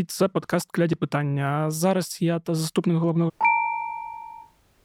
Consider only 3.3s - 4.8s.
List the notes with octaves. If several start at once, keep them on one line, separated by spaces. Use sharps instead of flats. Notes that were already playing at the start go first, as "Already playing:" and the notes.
A5 A#5 D7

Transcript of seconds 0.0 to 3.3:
це подкаст Кляді питання. Зараз я та заступник головного